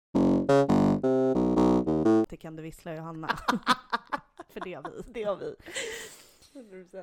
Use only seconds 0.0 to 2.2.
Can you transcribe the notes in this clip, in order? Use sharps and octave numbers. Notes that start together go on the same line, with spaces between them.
F#1
C#3
G1
C3
B1
B1
D#2
A2